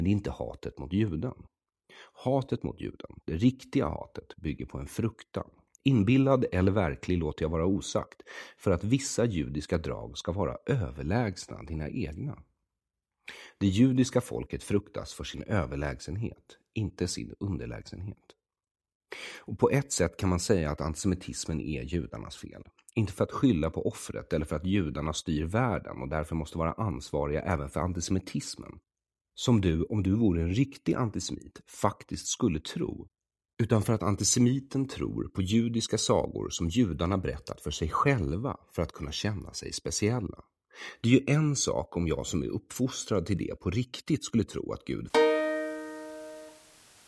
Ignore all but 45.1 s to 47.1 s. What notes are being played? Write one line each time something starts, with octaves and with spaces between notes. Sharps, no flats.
D#4 A#4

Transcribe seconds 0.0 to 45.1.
det är inte hatet mot juden. Hatet mot juden, det riktiga hatet, bygger på en fruktan. Inbillad eller verklig låter jag vara osagt, för att vissa judiska drag ska vara överlägsna dina egna. Det judiska folket fruktas för sin överlägsenhet, inte sin underlägsenhet. Och på ett sätt kan man säga att antisemitismen är judarnas fel. Inte för att skylla på offret eller för att judarna styr världen och därför måste vara ansvariga även för antisemitismen. Som du, om du vore en riktig antisemit, faktiskt skulle tro. Utan för att antisemiten tror på judiska sagor som judarna berättat för sig själva för att kunna känna sig speciella. Det är ju en sak om jag som är uppfostrad till det på riktigt skulle tro att Gud